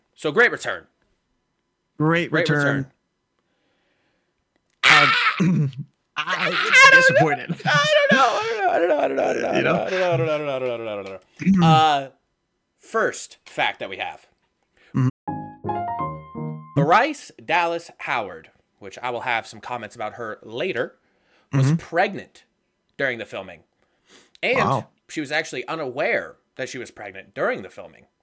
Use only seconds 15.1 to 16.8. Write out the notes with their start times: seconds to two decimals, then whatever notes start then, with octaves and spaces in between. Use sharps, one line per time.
15.28 G#1 G#5
15.64 G#2 G#3 F4 G#5
15.75 F5
15.88 A#5
15.99 D#2 C6
16.35 D#3 A#3